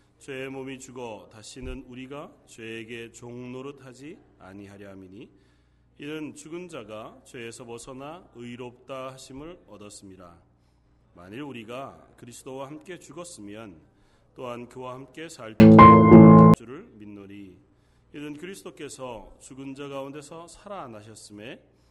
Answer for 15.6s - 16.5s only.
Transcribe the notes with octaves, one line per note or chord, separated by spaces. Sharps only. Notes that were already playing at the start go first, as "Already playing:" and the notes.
Already playing: A2 E3
C6
A2 E3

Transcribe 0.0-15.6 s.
죄의 몸이 죽어 다시는 우리가 죄에게 종노릇하지 아니하려 함이니 이는 죽은 자가 죄에서 벗어나 의롭다 하심을 얻었습니다. 만일 우리가 그리스도와 함께 죽었으면 또한 그와 함께 살